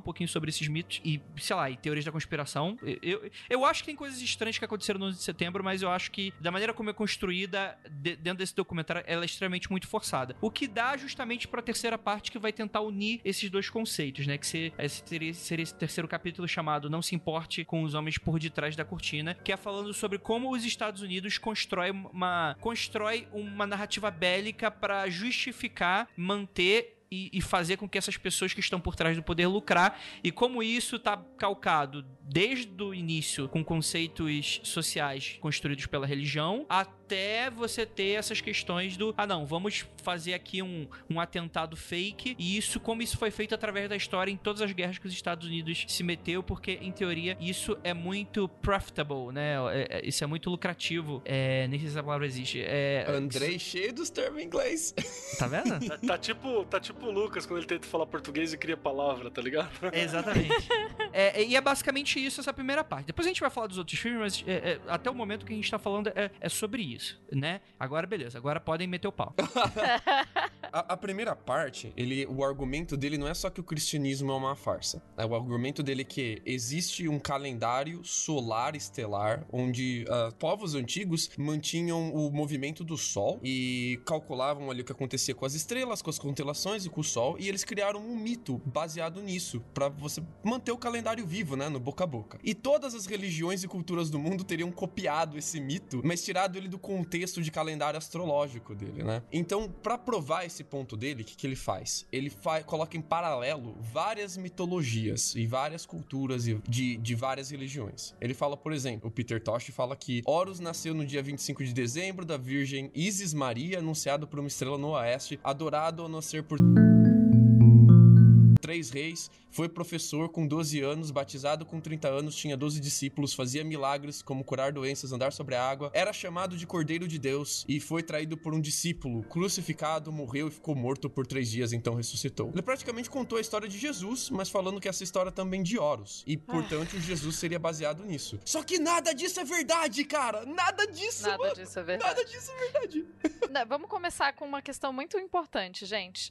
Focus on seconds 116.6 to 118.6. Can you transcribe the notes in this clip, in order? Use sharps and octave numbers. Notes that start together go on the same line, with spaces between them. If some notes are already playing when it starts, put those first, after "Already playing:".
Already playing: A#2 F3 D4
A3
B3
A#2
A#2
F3
A3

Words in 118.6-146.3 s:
três reis, foi professor com 12 anos, batizado com 30 anos, tinha 12 discípulos, fazia milagres como curar doenças, andar sobre a água, era chamado de Cordeiro de Deus e foi traído por um discípulo, crucificado, morreu e ficou morto por três dias, então ressuscitou. Ele praticamente contou a história de Jesus, mas falando que essa história também de Horus. E, portanto, Jesus seria baseado nisso. Só que nada disso é verdade, cara! Nada disso, Nada mano. disso é verdade. Nada disso é verdade. Não, vamos começar com uma questão muito importante, gente.